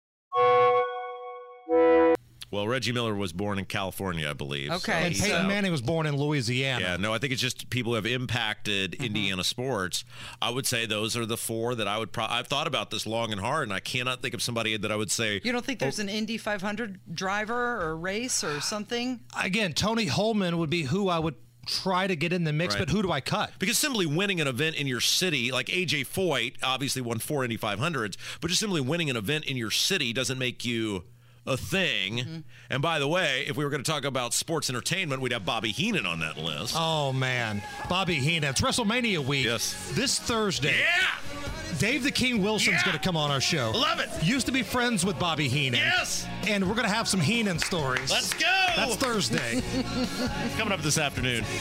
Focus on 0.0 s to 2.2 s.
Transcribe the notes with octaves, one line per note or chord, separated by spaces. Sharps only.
B4 F#5 C#6
E4 B4 F#5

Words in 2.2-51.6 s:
Well, Reggie Miller was born in California, I believe. Okay. and Peyton out. Manning was born in Louisiana. Yeah, no, I think it's just people who have impacted Mm-hmm. Indiana sports. I would say those are the four that I would. Pro- I've thought about this long and hard, and I cannot think of somebody that I would say. You don't think there's an Indy 500 driver or race or something? Again, Tony Hulman would be who I would try to get in the mix, Right. but who do I cut? Because simply winning an event in your city, like AJ Foyt, obviously won four Indy 500s, but just simply winning an event in your city doesn't make you a thing. Mm-hmm. And by the way, if we were going to talk about sports entertainment, we'd have Bobby Heenan on that list. Oh man, Bobby Heenan. It's WrestleMania week. Yes. This Thursday. Yeah. Dave the King Wilson's going to come on our show. Love it. Used to be friends with Bobby Heenan. Yes. And we're going to have some Heenan stories. Let's go. That's Thursday. Coming up this afternoon.